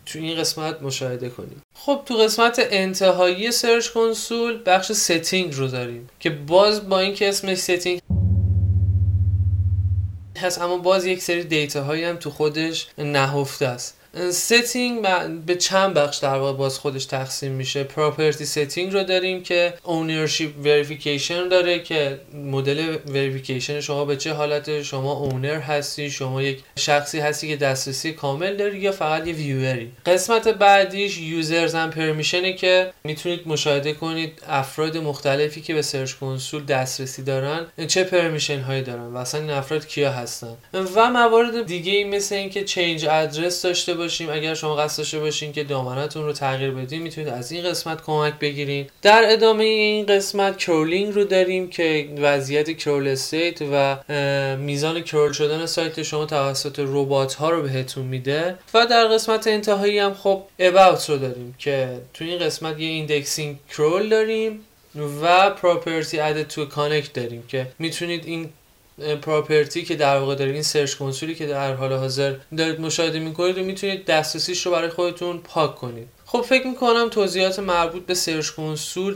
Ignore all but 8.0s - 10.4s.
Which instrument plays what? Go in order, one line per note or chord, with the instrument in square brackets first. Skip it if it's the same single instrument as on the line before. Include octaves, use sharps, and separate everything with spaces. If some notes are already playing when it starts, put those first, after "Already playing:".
[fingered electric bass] E2 G2 F#3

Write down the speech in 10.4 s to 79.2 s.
هست اما باز یک سری data هایی هم تو خودش نهفته است. setting به چند بخش در واقع باز خودش تقسیم میشه. property setting رو داریم که ownership verification داره که مدل verification شما به چه حالت شما owner هستی شما یک شخصی هستی که دسترسی کامل داری یا فقط یه viewer ی قسمت بعدیش users and permission ه که می‌تونید مشاهده کنید افراد مختلفی که به Search Console دسترسی دارن چه permission هایی دارن و اصلا این افراد کیا هستن. و موارد دیگه مثل اینکه change address داشته باشیم. اگر شما قصد داشته باشین که دامنتون رو تغییر بدین می‌تونید از این قسمت کمک بگیرین. در ادامه این قسمت crawling رو داریم که وضعیت crawl stats و میزان crawl شدن سایت شما توسط ربات ها رو بهتون میده. و در قسمت انتهایی هم خب about رو داریم که تو این قسمت یه indexing crawl داریم و property added to account داریم که می‌تونید این property که در واقع دارید این Search Console ی که در حال حاضر دارید مشاهده می‌کنید و می‌تونید دسترسیش رو برای خودتون پاک کنید. خب فکر می‌کنم توضیحات مربوط به Search Console